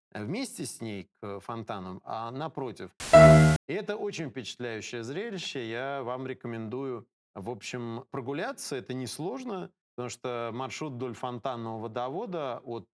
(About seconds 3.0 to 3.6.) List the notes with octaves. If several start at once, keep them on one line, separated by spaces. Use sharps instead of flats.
D#2 E5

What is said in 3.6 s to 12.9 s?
И это очень впечатляющее зрелище. Я вам рекомендую в общем, прогуляться это несложно, потому что маршрут вдоль фонтанного водовода от